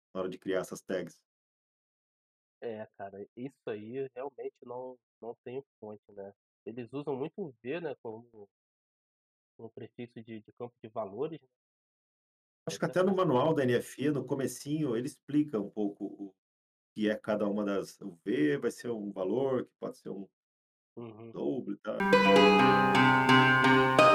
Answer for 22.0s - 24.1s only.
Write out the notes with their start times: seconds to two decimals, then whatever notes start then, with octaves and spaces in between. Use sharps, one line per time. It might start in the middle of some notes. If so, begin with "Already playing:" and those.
Already playing: G3
22.13 B4
22.25 G2
22.36 G#4
22.59 C3
22.95 C3
23.29 C3
23.64 C3
23.99 D#5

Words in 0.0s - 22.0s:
na hora de criar essas tags. É, cara, isso aí realmente não não tenho fonte, né. Eles usam muito o V, né, como como prefixo de de campo de valores, né, Acho que até no manual da NFE, no comecinho, ele explica um pouco o que é cada uma das o V vai ser um valor, que pode ser um uhum. double, tá,